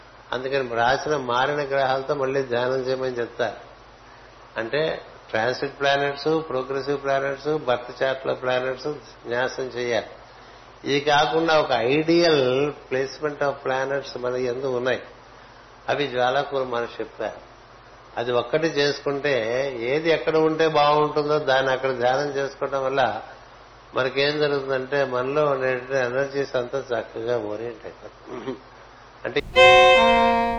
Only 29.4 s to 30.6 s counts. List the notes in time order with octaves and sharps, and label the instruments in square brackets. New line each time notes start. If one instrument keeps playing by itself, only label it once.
[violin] F#4 [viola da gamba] C5
[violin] A#3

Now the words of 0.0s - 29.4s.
అందుకని రాసిన మారిన గ్రహాలతో మళ్ళీ ధ్యానం చేయమని చెప్తారు అంటే transit planets progressive planets birth చార్ట్ల planets న్యాసం చేయాలి. ఇది కాకుండా ఒక ఐడియల్ ప్లేస్మెంట్ ఆఫ్ ప్లానెట్స్ మన ఎందు ఉన్నాయి. అవి జ్వాలాకూరు మనిషి చెప్పారు అది ఒక్కటి చేసుకుంటే ఏది ఎక్కడ ఉంటే బాగుంటుందో దాన్ని అక్కడ ధ్యానం చేసుకోవడం వల్ల మనకేం జరుగుతుందంటే మనలో ఉండే ఎనర్జీస్ అంతా చక్కగా ఓరియంట్ అయిపోతుంది అంటే